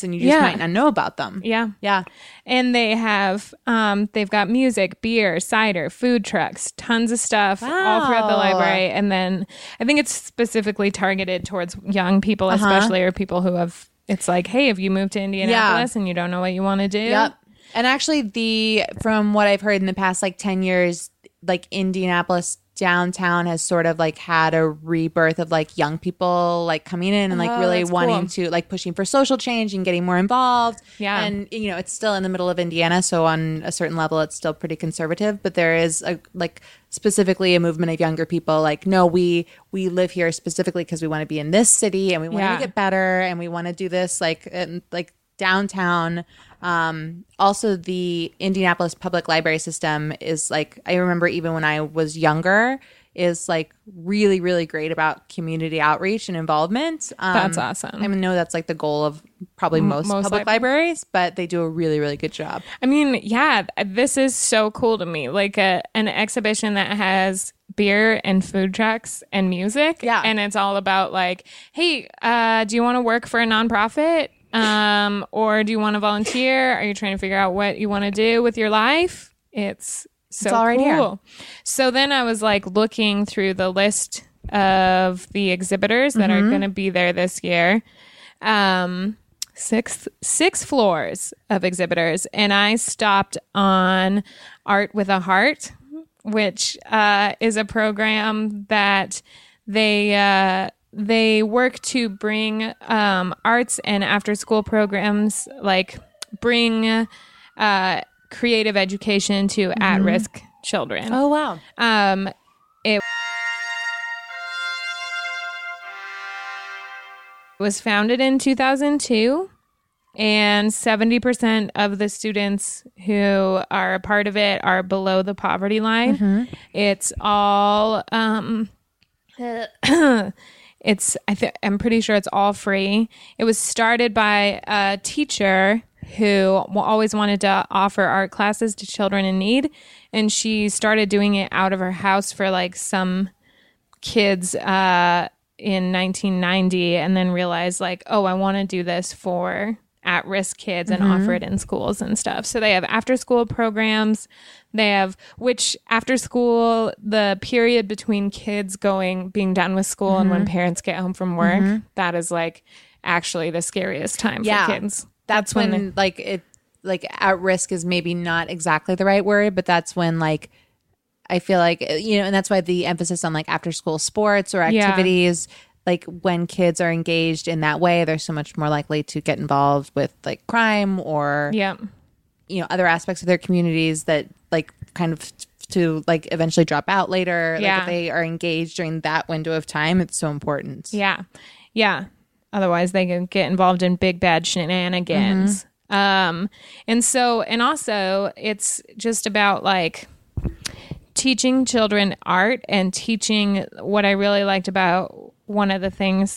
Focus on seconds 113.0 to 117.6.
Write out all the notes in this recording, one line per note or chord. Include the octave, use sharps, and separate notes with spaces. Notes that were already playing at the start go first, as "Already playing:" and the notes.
Already playing: A#3 F4 F5 A#5
C5 F5
G3 C4 F4 G4 C5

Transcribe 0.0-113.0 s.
and you just Yeah. might not know about them. yeah Yeah. and they have um they've got music beer cider food trucks tons of stuff all throughout the library and then i think it's specifically targeted towards young people Uh-huh. especially or people who have it's like hey have you moved to indianapolis and you don't know what you want to do Yep. And actually, the from what I've heard in the past like ten years, like Indianapolis downtown has sort of like had a rebirth of like young people like coming in and like Oh, really wanting cool. to like pushing for social change and getting more involved. Yeah. And you know, it's still in the middle of Indiana, so on a certain level it's still pretty conservative, but there is a like specifically a movement of younger people like no, we we live here specifically because we want to be in this city and we want Yeah. to get better and we want to do this like and like downtown um also the indianapolis public library system is like i remember even when i was younger is like really really great about community outreach and involvement um, That's awesome. i know that's like the goal of probably most, most public libra- libraries but they do a really really good job I mean, yeah, this is so cool to me. Like a an exhibition that has beer and food trucks and music. Yeah. And it's all about like, hey, uh, do you want to work for a nonprofit? Um, or do you want to volunteer? Are you trying to figure out what you want to do with your life? It's so all right here. cool. So then I was like looking through the list of the exhibitors that Mm-hmm. are going to be there this year. Um, six six floors of exhibitors, and I stopped on Art with a Heart, which uh, is a program that they uh, they work to bring um, arts and after school programs, like bring uh, creative education to at risk children. Oh, wow Um, it